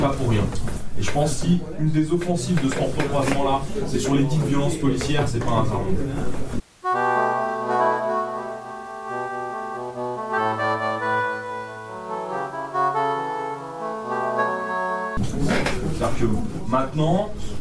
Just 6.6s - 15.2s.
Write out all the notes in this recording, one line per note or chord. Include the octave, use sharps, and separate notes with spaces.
F#4
B2 G4
A3
A3
B2
F#4
A3 E4
A3
F#4
B2
G4
A3
A3
A3
B2
B2
A3
B2
B2
A3
G4
A2 A4
A2 D5
A2 D5
A2 B4
A2
A2
A3
F#3
E3 A4
C#3 G4
C#3 E4
C#3 F#4
C#3 A4
E3
C#3
E3
A3
B2
G4
A3
C#5
F#3
F#3
A3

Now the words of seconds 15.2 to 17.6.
C'est-à-dire que maintenant,